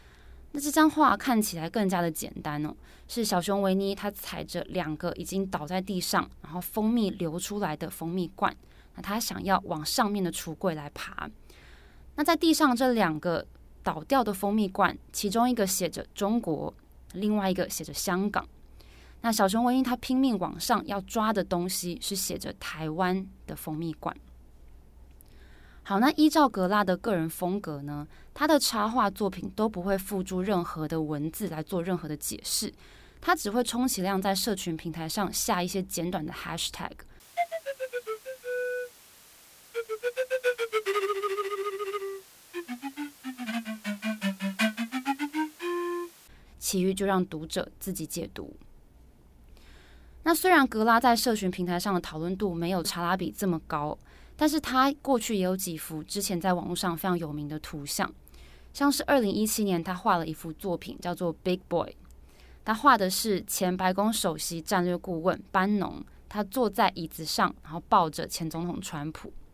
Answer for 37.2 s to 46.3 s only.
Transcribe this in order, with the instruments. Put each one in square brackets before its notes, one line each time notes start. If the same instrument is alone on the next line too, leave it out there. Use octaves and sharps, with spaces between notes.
[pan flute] F5
E5
C#5
C5
B4
A4
C5
B4
A#4
A4
B4
C5
C5
B4
A#4
A4
G4
G#4
G4
G#4
G4
G#4
G4
G#4
G4
G#4
G4
G#4
G4
G#4
G4
G#4
G4
F4
B3
C#4
D4
C4
B3
A3
A#3
A3
G#3
A3
G3
G3
A3
A#3
C4
C#4
D4
D#4
F4